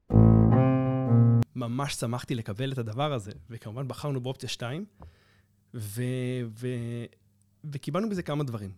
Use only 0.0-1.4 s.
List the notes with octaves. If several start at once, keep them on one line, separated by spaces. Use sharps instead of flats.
A1
C3
A#2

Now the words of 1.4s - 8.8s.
ממש שמחתי לקבל את הדבר הזה, וכמובן בחרנו באופציה 2, ו... ו... וקיבלנו בזה כמה דברים.